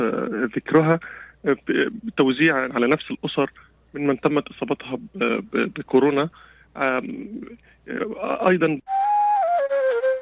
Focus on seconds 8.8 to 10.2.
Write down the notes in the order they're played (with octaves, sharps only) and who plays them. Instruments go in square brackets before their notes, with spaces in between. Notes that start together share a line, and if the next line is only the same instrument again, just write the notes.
[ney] G5
G#5
G5
E5
F5
C#5
C#5
C5
A#4
C5